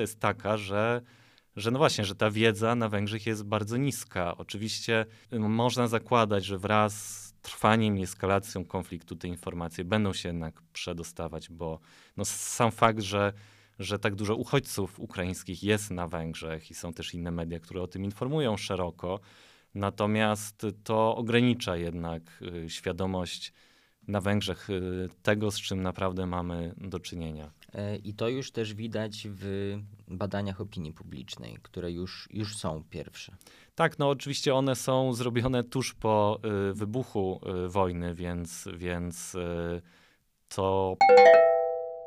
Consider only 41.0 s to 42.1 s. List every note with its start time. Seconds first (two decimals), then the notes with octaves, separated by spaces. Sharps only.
41.01 G5
41.09 B4
41.17 G5
41.25 E5
41.34 A#4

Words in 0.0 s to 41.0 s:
jest taka, że że no właśnie, że ta wiedza na Węgrzech jest bardzo niska. Oczywiście można zakładać, że wraz z trwaniem i eskalacją konfliktu te informacje będą się jednak przedostawać, bo no sam fakt, że że tak dużo uchodźców ukraińskich jest na Węgrzech i są też inne media, które o tym informują szeroko. Natomiast to ogranicza jednak y, świadomość na Węgrzech y, tego, z czym naprawdę mamy do czynienia. E, I to już też widać w badaniach opinii publicznej, które już, już są pierwsze. Tak, no oczywiście one są zrobione tuż po y, wybuchu wojny, więc, więc to